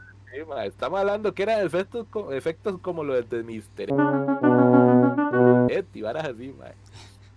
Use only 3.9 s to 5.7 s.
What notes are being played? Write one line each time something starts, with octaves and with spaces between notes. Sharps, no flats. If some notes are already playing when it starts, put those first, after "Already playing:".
Already playing: C#3
D4
C#4
C#4
B2 D4
C#4
C#4
B3
C#4
D4
B2 F#4
F#4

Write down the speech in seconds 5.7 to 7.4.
Ed y varas así, mae.